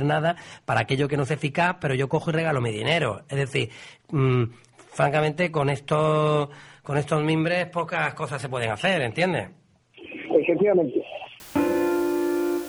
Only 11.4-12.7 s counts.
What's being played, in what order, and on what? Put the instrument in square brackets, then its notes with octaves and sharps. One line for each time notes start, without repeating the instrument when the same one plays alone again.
[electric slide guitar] D4 E4 F4 B4 C5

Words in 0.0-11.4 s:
nada, para aquello que no es eficaz, pero yo cojo y regalo mi dinero. Es decir, mmm, francamente, con estos, con estos mimbres pocas cosas se pueden hacer, ¿entiendes? Efectivamente.